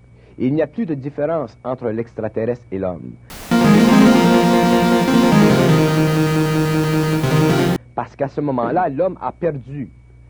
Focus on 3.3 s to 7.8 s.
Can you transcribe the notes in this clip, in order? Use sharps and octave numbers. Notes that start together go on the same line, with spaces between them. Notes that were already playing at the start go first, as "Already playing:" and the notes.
F3 A#3
D#3 G#3
F3 A#3
G#3 C4
F3 A#3
C4
F3 A#3
D#3 G#3
C3 F3
D#3
C3
D#3
C3 F3